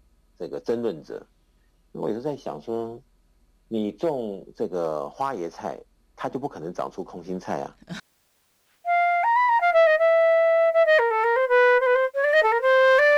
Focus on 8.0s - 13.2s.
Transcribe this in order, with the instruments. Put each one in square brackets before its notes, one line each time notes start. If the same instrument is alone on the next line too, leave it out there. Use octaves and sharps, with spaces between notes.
[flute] F5
A#5
B5
A#5
F5
E5
D#5
E5
E5
D#5
A#4
A4
A#4
C5
B4
C5
B4
C5
C#5
D5
D#5
A4
A#4
C5
D5